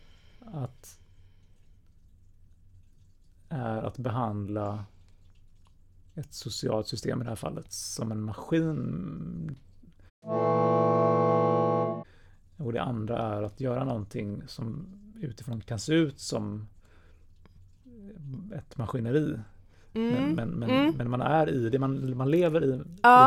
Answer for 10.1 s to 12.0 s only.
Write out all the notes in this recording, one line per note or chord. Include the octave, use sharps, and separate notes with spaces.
A#2 E3 A3